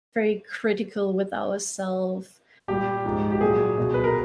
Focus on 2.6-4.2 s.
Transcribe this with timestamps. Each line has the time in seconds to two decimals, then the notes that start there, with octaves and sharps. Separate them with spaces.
2.68 A#2 G3 G4
3.04 G#2 F3
3.31 G4
3.41 A#2 F#3 G#4
3.78 B2 F#3
3.94 B4
4.04 A#4